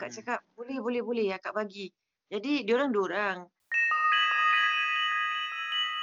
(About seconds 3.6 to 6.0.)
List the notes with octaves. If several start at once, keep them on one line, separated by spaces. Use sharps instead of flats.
A#6 E7
D#6
G#6 B6 D#7 F#7
D#6
G#6 B6 D#7 F#7
G#6
D#7 F#7
G#6
D#7 F#7
E6
B6 F#7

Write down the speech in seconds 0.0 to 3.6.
Akak hmm. cakap boleh boleh boleh akak bagi. Jadi diorang dua orang.